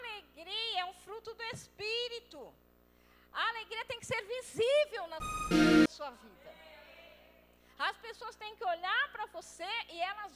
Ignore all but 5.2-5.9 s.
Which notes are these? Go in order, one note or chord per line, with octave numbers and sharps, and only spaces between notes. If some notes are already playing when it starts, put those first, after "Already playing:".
Already playing: D#6
F3 A#3 D#4 F6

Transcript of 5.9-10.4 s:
sua vida. As pessoas têm que olhar para você e elas